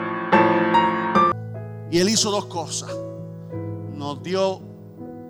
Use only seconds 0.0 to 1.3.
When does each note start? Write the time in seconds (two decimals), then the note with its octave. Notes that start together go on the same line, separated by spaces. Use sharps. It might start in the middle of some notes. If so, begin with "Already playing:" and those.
Already playing: A1 A2 F3
0.32 A1 A2 F3 A5
0.74 A#5
1.15 F3 D6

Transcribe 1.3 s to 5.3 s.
Y él hizo dos cosas. Nos dio